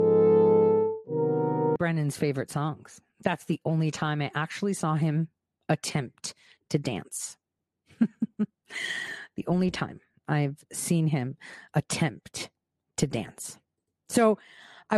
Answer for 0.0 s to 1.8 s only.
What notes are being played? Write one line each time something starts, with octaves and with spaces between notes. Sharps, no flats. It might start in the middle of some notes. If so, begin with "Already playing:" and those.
Already playing: G#2 F3 G#3 B3 A4
C3 D#3 F#3 B3 A#4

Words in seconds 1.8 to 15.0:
Brennan's favorite songs. That's the only time I actually saw him attempt to dance. the only time I've seen him attempt to dance. So I